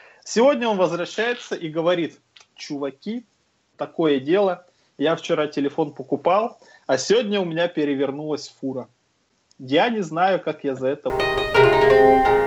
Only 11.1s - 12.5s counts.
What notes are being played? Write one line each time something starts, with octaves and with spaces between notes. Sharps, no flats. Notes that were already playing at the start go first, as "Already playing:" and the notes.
Already playing: C3 D#3 G#3
D#5
D#5
C3 G#3 A#4
F4
D#4
A#3
C4
A#2 G#3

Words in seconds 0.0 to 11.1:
Сегодня он возвращается и говорит, чуваки, такое дело, я вчера телефон покупал, а сегодня у меня перевернулась фура. Я не знаю, как я за это